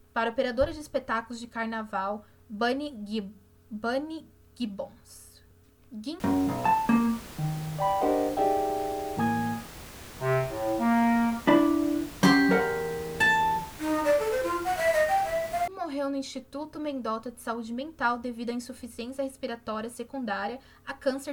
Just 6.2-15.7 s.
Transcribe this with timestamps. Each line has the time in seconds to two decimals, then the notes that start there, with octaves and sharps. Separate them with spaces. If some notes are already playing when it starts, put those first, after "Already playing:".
6.24 F#2
6.49 B1
6.65 A5
6.89 A#3
7.39 D#3
7.79 D5 G5 B5
8.01 D4 G4 A#4 C5 D#5 F#5
8.37 D#4 G4 G#4 D5 E5 G5
9.17 A2 E3 A#3 G#5 D#6 G#6
10.21 C3
10.49 A2
10.79 A#3
11.47 D4 E4 D5
12.23 F#3 C#4 G4 C6
12.50 E2 A#4 F#5
13.20 A5
13.80 D#4
14.05 D5
14.19 A4
14.32 C5
14.43 F4
14.65 F#5
14.77 E5
14.94 D#5
15.08 G5
15.24 E5
15.52 F5